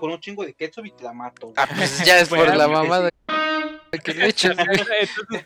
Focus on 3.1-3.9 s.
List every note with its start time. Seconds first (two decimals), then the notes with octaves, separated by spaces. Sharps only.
3.29 D#4